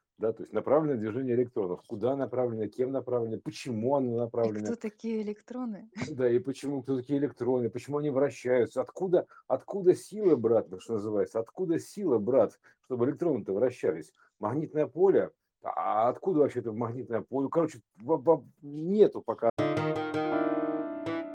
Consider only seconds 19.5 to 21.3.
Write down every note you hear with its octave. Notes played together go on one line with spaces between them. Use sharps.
D3 D#4 F4
D#3
D#3
D#3
F4
D4 E4
E3